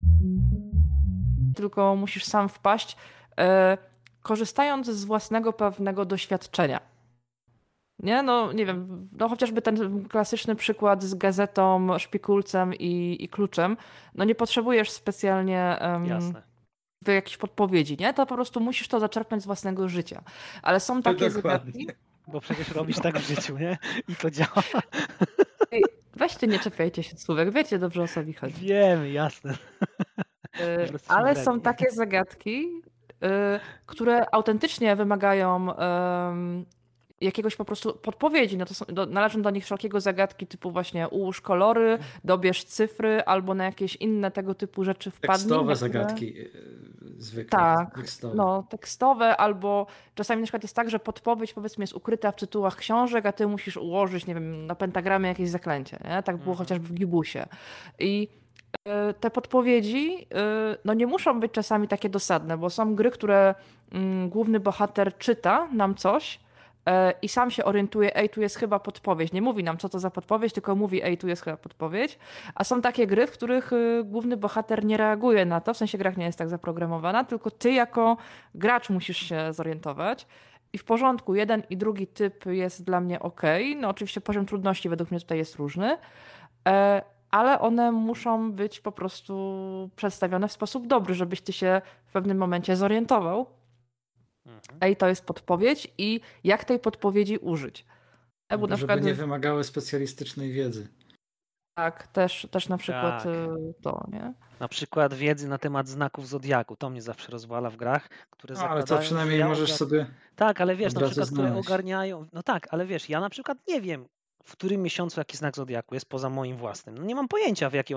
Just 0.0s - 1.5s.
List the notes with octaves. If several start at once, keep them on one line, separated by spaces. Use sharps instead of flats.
E2
F#3
B1
G#3
D#2
C#2
F#2
B1
C3